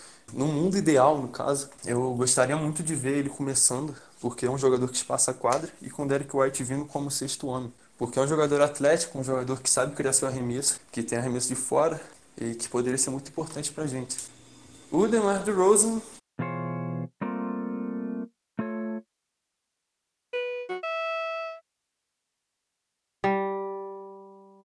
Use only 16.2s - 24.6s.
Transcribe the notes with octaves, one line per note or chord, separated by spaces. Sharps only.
B2 E3 F4 G#4 C5 C#5
G3 A3 A#3 C4 F4
A3 F4 A4 C#5
B4
F#4
E5
G3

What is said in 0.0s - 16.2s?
no mundo ideal, no caso, eu gostaria muito de ver ele começando, porque é um jogador que espaça a quadra, e com o Derek White vindo como sexto homem. Porque é um jogador atlético, um jogador que sabe criar seu arremesso, que tem arremesso de fora e que poderia ser muito importante para a gente. O DeMar DeRozan